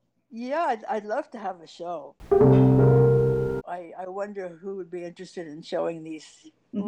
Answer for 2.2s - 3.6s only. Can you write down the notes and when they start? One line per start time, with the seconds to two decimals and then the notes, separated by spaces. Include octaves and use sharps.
2.31 G4
2.40 C2 A4
2.78 C3 A#4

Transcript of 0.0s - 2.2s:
Yeah, I'd, I'd love to have a show.